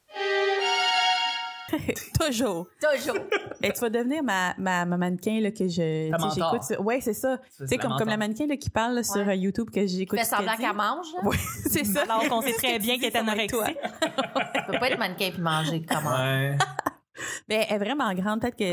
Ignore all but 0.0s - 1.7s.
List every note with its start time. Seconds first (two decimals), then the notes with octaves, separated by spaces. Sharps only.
0.12 G4 G#4 D#5
0.61 F#5 A#5 F6 G#6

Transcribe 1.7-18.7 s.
toujours. Toujours. Ben, tu vas devenir ma, ma, ma mannequin, là, que je, j'écoute. Ouais, c'est ça. c'est Tu sais, comme, comme la mannequin, là, qui parle, là, sur Ouais. euh, YouTube, que j'écoute. Qu'elle semblant qu'elle mange, là. Ouais, c'est ça. Alors qu'on sait très bien qu'elle est anorexique. Tu peux pas être mannequin puis manger. Comment? Ouais. Ben, elle est vraiment grande, peut-être que.